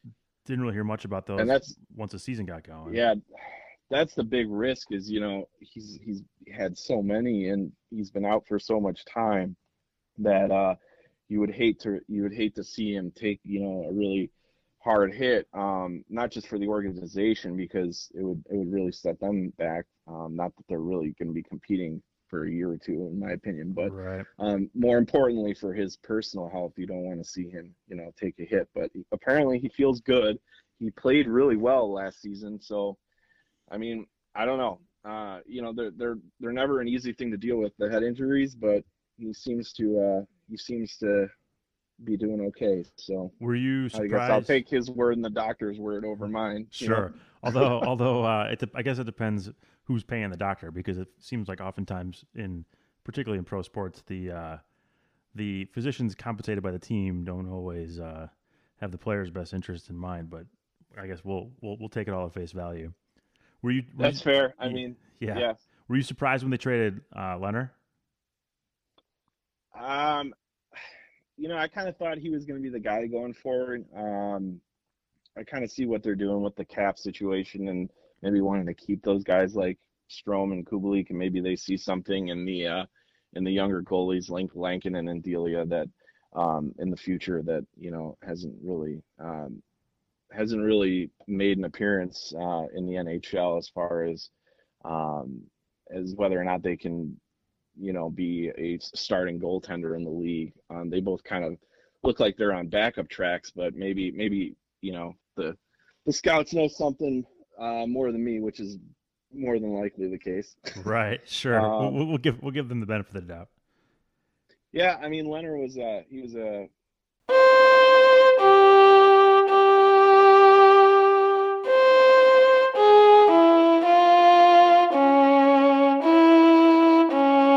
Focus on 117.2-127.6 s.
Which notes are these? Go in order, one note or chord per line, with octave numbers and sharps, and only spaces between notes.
C5
G4
G4
C5
G#4
E4
F4
C#4
E4
C#4